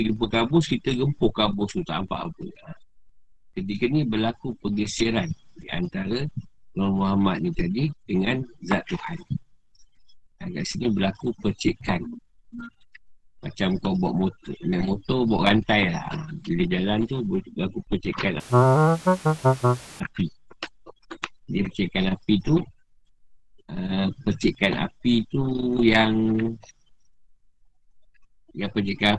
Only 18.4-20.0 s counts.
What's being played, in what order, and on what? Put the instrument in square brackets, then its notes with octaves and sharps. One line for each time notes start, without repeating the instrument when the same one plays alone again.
[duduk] B2
C3
D#3
E3
F#3
D#3
C3
B2